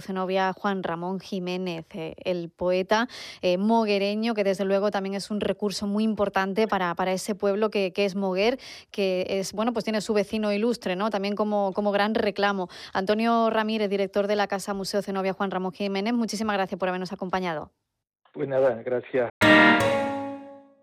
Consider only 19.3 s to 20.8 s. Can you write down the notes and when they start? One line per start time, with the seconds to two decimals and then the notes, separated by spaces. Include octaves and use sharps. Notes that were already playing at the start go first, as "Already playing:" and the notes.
19.42 G3 A#3 D#4
19.80 C#4